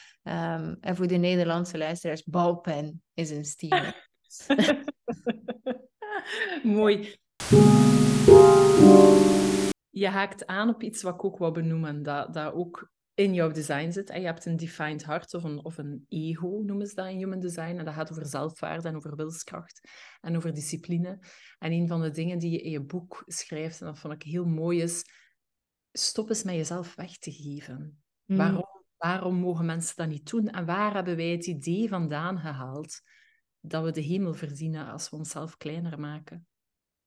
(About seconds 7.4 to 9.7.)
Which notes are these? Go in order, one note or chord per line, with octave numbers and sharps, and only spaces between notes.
B2 D3 G#3 A#3 G#4
F4 G4 G#4 A#4
G3 D4 D#4 F4 F#4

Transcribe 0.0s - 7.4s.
um, en voor de Nederlandse luisteraars, balpen is een stilo. Mooi